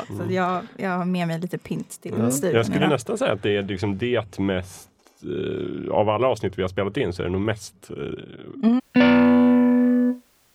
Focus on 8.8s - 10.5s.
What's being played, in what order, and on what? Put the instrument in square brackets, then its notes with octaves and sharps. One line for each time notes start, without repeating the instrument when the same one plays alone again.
[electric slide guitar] B3 D5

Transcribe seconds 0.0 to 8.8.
Så att jag, jag har med mig lite pynt till Ja. studion Jag skulle idag. nästan säga att det är liksom det mest eh, av alla avsnitt vi har spelat in så är det nog mest eh, Mm.